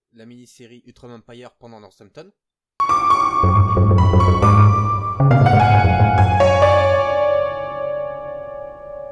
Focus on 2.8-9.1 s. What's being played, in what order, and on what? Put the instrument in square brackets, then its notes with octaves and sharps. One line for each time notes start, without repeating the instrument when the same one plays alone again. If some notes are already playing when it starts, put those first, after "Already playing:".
Already playing: [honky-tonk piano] C#6
D6
C#6
[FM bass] F#2
G#2
F#2
G#2
F#2
[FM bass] F2 [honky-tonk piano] B5
[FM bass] F#2
[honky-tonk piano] C#6
[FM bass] F#2
[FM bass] G#2 [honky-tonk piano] D6
[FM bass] C#3
[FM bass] B2 [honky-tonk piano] F5
[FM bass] A2
[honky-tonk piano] F#5
[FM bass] G#2
[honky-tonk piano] G#5
[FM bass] G#2
F2
F#2
A2
G#2
[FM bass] F#2 [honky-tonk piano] G#5
[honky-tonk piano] C#5
D5